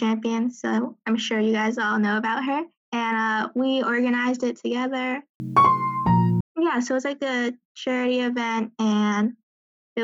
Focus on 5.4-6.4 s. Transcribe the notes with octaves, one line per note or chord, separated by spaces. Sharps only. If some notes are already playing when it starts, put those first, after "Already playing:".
Already playing: C3 F#3 A3 D#4
C#6
C6
A#2 F3 A#3 A#5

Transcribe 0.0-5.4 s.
Champion, so I'm sure you guys all know about her. And uh, we organized it together.